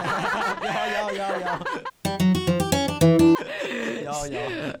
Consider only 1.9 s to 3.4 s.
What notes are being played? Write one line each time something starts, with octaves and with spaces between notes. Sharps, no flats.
G3
F#3
F#4
F3
G4
C#4
D4
E3
D4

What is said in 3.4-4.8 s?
有有有。